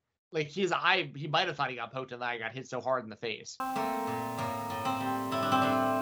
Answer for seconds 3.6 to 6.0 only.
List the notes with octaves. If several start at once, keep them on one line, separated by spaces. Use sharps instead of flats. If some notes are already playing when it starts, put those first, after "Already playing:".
Already playing: C4
A3 A#3
A#2
A2 A#3
A2
C4
G3
A2 E4
D4
C4
A3 D4